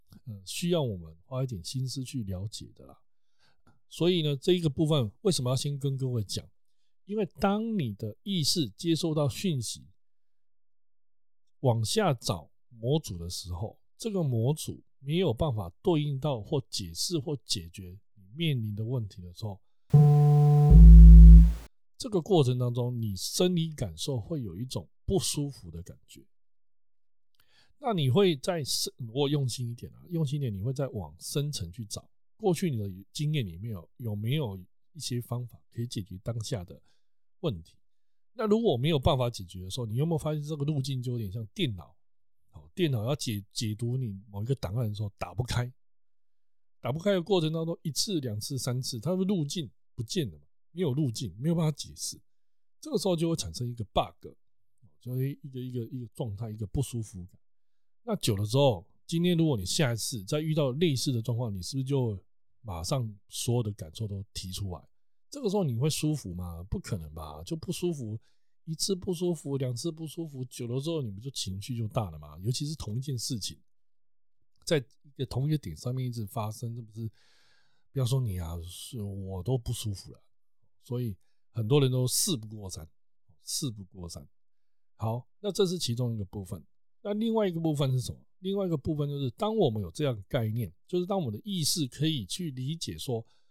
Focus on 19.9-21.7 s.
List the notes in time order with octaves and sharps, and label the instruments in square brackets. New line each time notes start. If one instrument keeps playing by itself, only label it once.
[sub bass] D3
A1